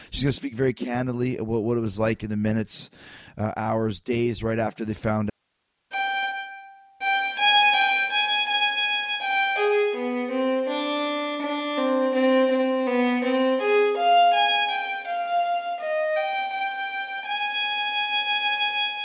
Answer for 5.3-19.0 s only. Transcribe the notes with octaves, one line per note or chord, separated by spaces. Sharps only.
G5
G5
G#5
G5
G#5
G#5
G5
G#4
B3
C4
D4
D4
C4
C4
C4
B3
C4
G#4
F5
G#5
G5
F5
D#5
G5
G5
G#5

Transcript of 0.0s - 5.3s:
She's going to speak very candidly about what it was like in the minutes, uh, hours, days right after they found